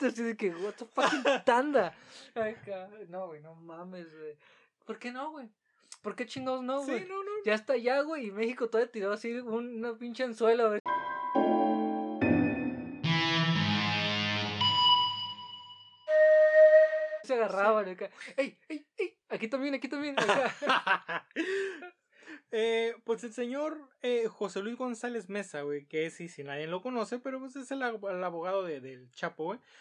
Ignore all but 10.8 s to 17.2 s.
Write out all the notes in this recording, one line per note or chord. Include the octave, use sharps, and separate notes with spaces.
B5 C6 G6
A3 D#4 F4 C#5 G5
A#1 E2 C4 D4 A6 D#7
E3
G#2
B5
D#5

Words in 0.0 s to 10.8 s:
Así de que, what the fucking tanda? Acá. No, güey, no mames, güey. ¿Por qué no, güey? ¿Por qué chingados no, güey? Sí, no, no. Ya está allá, güey, y México todavía tiró así un- una pinche anzuelo a ver